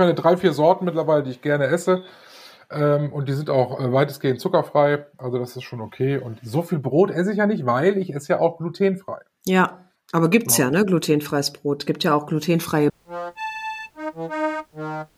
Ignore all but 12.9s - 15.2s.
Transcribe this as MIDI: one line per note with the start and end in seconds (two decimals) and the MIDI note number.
13.08 13.28 53
13.37 13.85 81
13.96 14.08 63
14.15 14.26 52
14.29 14.60 63
14.75 15.01 51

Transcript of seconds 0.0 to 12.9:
meine drei, vier Sorten mittlerweile, die ich gerne esse. Ähm, und die sind auch äh, weitestgehend zuckerfrei. Also das ist schon okay. Und so viel Brot esse ich ja nicht, weil ich esse ja auch glutenfrei. Ja. Aber gibt's ja, ne? Glutenfreies Brot. Gibt ja auch glutenfreie